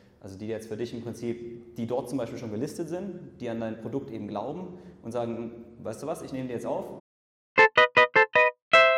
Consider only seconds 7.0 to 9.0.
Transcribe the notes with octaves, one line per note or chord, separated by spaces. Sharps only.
A4 C5
B4 D#5
B4 D#5
A4 C5
B4 D#5
C5 E5